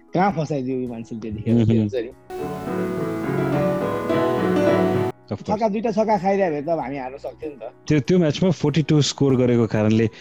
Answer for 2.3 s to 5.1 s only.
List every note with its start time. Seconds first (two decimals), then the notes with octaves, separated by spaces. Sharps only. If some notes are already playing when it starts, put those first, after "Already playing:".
Already playing: F#4
2.38 F#2 D3 A3
2.67 A2 F#3 B3
2.96 A2 E3 A3
3.24 C#2 C#3 F#3
3.38 E4
3.52 E2 D3 F#3 D4
3.81 A2 G#3 B3
4.09 B2 G#3 B3 E4
4.37 G#2 F#3 A3
4.56 D4
4.66 G#2 F#3 B3 E4
4.94 B2